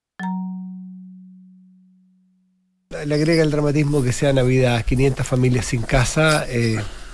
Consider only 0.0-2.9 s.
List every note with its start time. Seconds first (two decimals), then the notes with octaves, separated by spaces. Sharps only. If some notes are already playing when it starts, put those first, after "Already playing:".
0.20 F#3 A#5